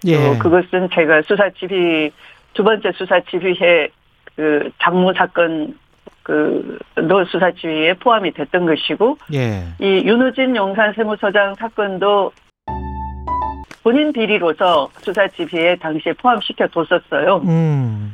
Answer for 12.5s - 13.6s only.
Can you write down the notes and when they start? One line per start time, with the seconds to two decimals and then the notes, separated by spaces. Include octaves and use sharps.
12.68 C#2 B2 G3 C#4 F#4 A5
13.27 B5
13.42 A5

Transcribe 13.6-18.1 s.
본인 비리로서 수사 지휘에 당시에 포함시켜 뒀었어요. 음.